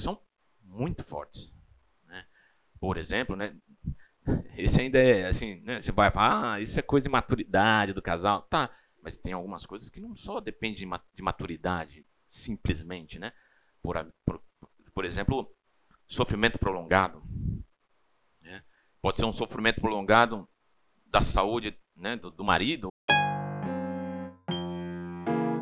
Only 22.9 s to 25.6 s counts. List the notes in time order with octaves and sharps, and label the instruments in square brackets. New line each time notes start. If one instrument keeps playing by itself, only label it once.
[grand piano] G1 [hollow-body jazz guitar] G#5
[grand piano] F#2 C4
F2 G7
C#3 E3 A#3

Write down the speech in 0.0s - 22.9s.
são muito fortes. Né? Por exemplo, né? Esse ainda é assim, né? Você vai falar, ah, isso é coisa de maturidade do casal. Tá, mas tem algumas coisas que não só dependem de maturidade, simplesmente, né? Por, por, por exemplo, sofrimento prolongado. Né? Pode ser um sofrimento prolongado da saúde né, do, do, marido